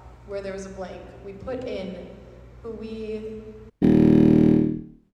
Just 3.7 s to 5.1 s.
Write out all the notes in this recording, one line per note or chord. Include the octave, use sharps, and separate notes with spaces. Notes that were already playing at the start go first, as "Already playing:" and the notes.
D#1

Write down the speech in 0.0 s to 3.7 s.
where there was a blank, we put in who we